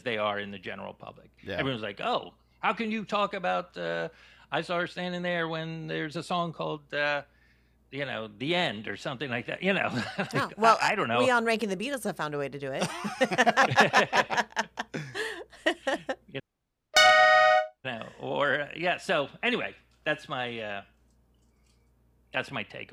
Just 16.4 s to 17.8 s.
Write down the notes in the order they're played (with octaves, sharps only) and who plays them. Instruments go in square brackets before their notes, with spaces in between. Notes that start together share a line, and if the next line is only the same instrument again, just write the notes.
[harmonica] D#5 [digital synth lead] F#5